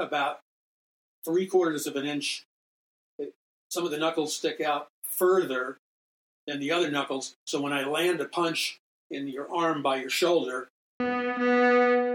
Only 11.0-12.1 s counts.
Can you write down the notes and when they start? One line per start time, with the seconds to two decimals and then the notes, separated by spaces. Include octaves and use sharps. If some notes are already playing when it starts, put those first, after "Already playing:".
Already playing: B3
11.39 B3